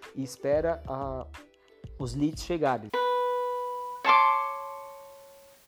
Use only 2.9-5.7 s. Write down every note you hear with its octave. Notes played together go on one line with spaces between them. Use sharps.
B4
C#5 A5 C6 D6